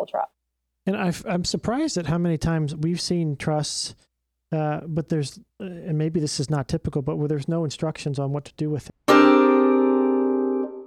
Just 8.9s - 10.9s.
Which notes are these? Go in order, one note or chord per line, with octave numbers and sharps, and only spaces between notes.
C4 D4 G4 G#4 A#4 D5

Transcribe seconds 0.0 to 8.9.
trust. And I've, I'm surprised at how many times we've seen trusts, uh, but there's, uh, and maybe this is not typical, but where there's no instructions on what to do with